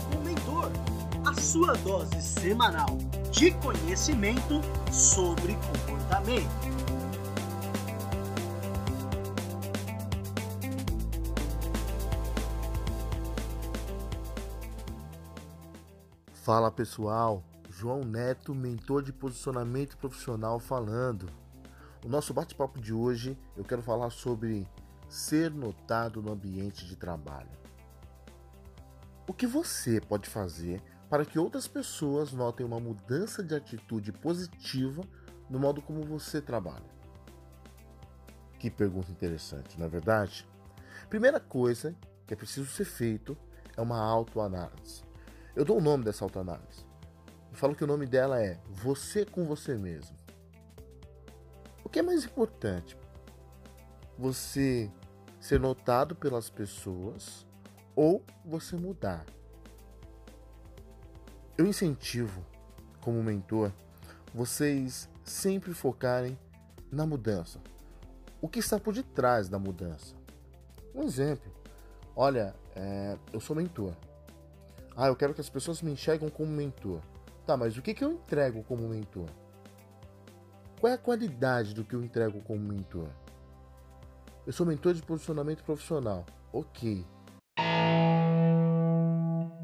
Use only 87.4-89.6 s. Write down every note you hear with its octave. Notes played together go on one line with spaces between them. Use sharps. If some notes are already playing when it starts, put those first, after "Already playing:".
E3 A#5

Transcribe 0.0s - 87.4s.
com o Mentor, a sua dose semanal de conhecimento sobre comportamento. Fala pessoal, João Neto, mentor de posicionamento profissional falando. O nosso bate-papo de hoje eu quero falar sobre ser notado no ambiente de trabalho. O que você pode fazer para que outras pessoas notem uma mudança de atitude positiva no modo como você trabalha? Que pergunta interessante, não é verdade? Primeira coisa que é preciso ser feito é uma autoanálise. Eu dou o nome dessa autoanálise. Eu falo que o nome dela é Você com Você Mesmo. O que é mais importante? Você ser notado pelas pessoas ou você mudar. Eu incentivo, como mentor, vocês sempre focarem na mudança. O que está por detrás da mudança? Um exemplo. Olha, é, eu sou mentor. Ah, eu quero que as pessoas me enxergam como mentor. Tá, mas o que, que eu entrego como mentor? Qual é a qualidade do que eu entrego como mentor? Eu sou mentor de posicionamento profissional. Ok.